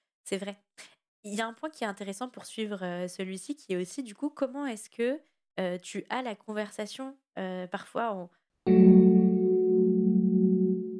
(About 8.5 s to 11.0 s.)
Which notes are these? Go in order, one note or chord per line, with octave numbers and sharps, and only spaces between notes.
F#3 G3 A3 F#4